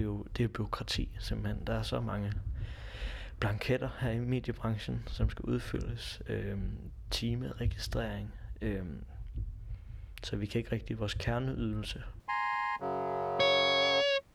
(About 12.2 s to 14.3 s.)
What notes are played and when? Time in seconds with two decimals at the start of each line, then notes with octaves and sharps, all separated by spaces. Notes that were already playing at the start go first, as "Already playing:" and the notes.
12.29 G#5 A#5 C6
12.80 F#2 C#3 F#3
13.40 C#5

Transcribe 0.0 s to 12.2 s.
er jo det er byråkrati, simpelthen. Der er så mange blanketter her i mediebranchen, som skal udfyldes. Øh, timeregistrering. Øh, så vi kan ikke rigtig vores kerneydelse,